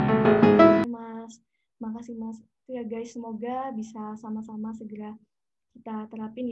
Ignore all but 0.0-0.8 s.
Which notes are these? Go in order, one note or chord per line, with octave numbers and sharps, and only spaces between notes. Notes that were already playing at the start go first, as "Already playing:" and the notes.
Already playing: C#2 B2
A3
A1 G#4
G#2 G#4
E4 E5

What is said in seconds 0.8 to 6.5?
okay, Mas, makasih Mas. Ya guys, semoga bisa sama-sama segera kita terapin